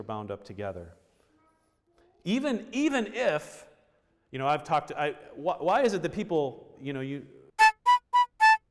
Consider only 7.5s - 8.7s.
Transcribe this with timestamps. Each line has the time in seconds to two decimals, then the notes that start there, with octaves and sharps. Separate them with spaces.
7.59 A5
7.86 B5
8.14 B5
8.41 A5